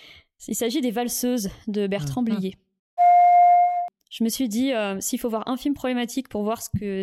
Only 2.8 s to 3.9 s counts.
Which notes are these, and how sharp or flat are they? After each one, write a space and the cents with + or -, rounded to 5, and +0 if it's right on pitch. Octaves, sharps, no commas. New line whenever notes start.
F5 +20